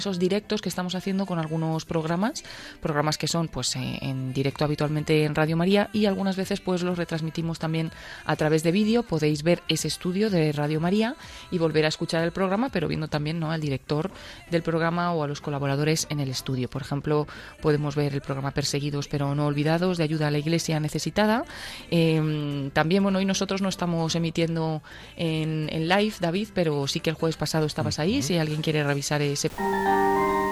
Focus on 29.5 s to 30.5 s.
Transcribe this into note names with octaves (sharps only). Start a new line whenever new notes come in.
G3 A#5
A5
D4 G5 A#5
D#3 C6
A#5